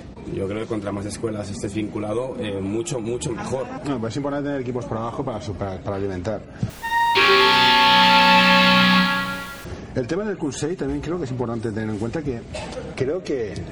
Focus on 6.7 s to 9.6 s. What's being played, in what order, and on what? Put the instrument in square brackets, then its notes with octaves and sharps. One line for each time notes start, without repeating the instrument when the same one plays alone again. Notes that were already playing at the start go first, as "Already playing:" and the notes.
[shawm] A#5
[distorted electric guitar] F#3 B3 [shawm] C#4 [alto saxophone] G4
[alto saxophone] A5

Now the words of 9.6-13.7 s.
El tema del Kunsei también creo que es importante tener en cuenta que creo que,